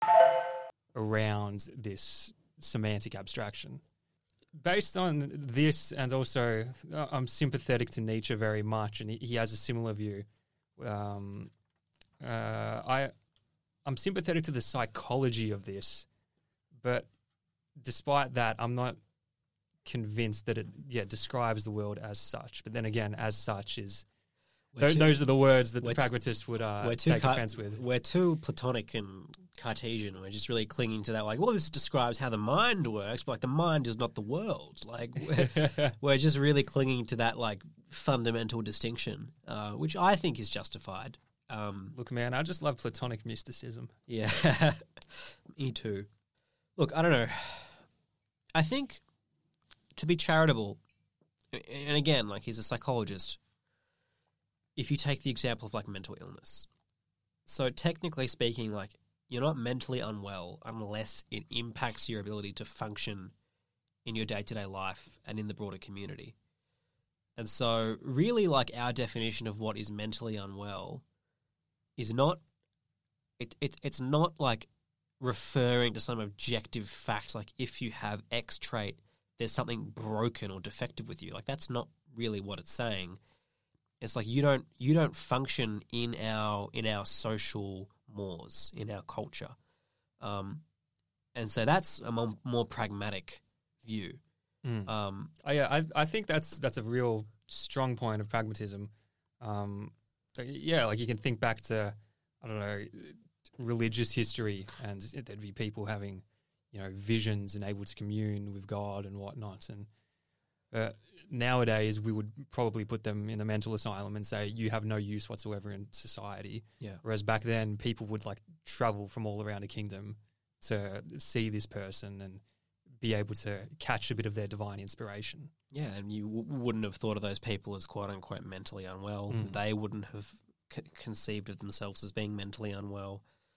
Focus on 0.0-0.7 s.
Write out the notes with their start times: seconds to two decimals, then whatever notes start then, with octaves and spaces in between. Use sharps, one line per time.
0.02 A5
0.08 F5
0.14 E5
0.20 C5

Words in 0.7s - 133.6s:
around this semantic abstraction. Based on this, and also uh, I'm sympathetic to Nietzsche very much, and he, has a similar view. Um, uh, I I'm sympathetic to the psychology of this, but despite that, I'm not convinced that it yeah describes the world as such. But then again, as such is those, too, those are the words that the pragmatist would uh, take car- offense with. We're too Platonic and Cartesian. We're just really clinging to that. Like, well, this describes how the mind works, but like the mind is not the world. Like, we're, we're just really clinging to that like fundamental distinction, uh, which I think is justified. Um, Look, man, I just love Platonic mysticism. Yeah, me too. Look, I don't know. I think to be charitable, and again, like he's a psychologist, if you take the example of like mental illness. So, technically speaking, like you're not mentally unwell unless it impacts your ability to function in your day to day life and in the broader community. And so, really, like our definition of what is mentally unwell is not it, it it's not like referring to some objective fact like if you have X trait, there's something broken or defective with you. Like that's not really what it's saying. It's like you don't you don't function in our in our social mores in our culture, um, and so that's a more, more pragmatic view. Mm. Um, oh, yeah, I I think that's that's a real strong point of pragmatism. Um, yeah, like you can think back to I don't know religious history, and there'd be people having, you know, visions and able to commune with God and whatnot. And uh, nowadays, we would probably put them in a mental asylum and say you have no use whatsoever in society. Yeah. Whereas back then, people would like travel from all around a kingdom to see this person and be able to catch a bit of their divine inspiration. Yeah, and you w- wouldn't have thought of those people as quote unquote mentally unwell. Mm. They wouldn't have c- conceived of themselves as being mentally unwell.